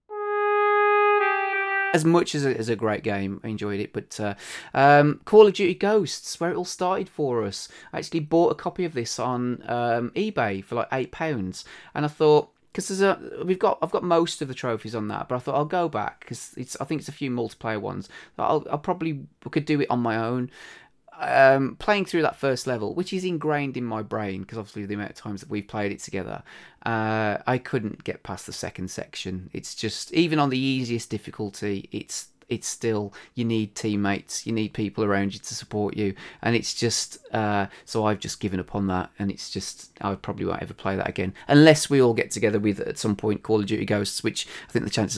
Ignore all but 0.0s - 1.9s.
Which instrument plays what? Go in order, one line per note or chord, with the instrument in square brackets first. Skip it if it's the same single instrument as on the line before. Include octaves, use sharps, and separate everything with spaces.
[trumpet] G#4
G4
G4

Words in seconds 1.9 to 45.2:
As much as a, as a great game, I enjoyed it. But uh, um, Call of Duty Ghosts, where it all started for us, I actually bought a copy of this on um, eBay for like eight pounds, and I thought because there's a we've got I've got most of the trophies on that, but I thought I'll go back because it's I think it's a few multiplayer ones. I'll I'll probably could do it on my own. Um, playing through that first level, which is ingrained in my brain because obviously the amount of times that we've played it together, uh, I couldn't get past the second section. It's just even on the easiest difficulty, it's it's still you need teammates, you need people around you to support you, and it's just uh, so I've just given up on that, and it's just I probably won't ever play that again unless we all get together with at some point Call of Duty Ghosts, which I think the chances